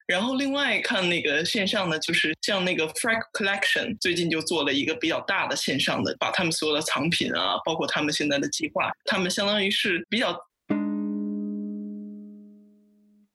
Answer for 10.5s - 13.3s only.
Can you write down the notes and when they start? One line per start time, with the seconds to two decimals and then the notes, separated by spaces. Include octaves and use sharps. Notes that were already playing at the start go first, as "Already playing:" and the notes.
10.70 G#3 D4 D#4